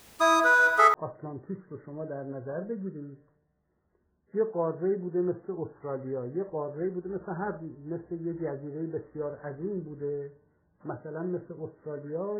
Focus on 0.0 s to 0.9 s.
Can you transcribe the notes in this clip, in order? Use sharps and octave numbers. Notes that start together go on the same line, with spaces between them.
E4 D#6
B4
G#4 A4 E5